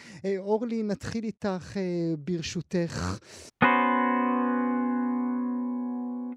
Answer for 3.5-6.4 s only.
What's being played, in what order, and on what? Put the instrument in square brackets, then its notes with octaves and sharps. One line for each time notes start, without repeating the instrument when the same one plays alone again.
[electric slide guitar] B3 C#4 F#4 B4 C5